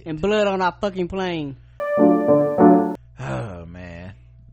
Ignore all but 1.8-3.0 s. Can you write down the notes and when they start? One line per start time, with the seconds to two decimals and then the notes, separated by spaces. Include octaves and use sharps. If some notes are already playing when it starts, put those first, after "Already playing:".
Already playing: D5
1.97 F#3 A3 D4 F4
2.28 D3
2.58 F#3 A3 D4 F4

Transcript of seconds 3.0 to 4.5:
oh man.